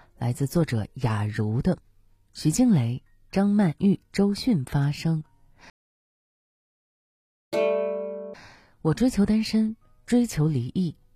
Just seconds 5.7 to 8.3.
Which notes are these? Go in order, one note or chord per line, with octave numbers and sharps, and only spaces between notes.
G3 A3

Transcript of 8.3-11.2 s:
我追求单身，追求离异，